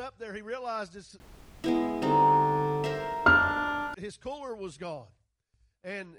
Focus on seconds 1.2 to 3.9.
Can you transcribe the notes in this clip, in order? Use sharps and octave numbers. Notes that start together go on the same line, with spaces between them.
G#3 B3 E4
D3 G3 C4 D#4
A#4 C5 E5
D4 F6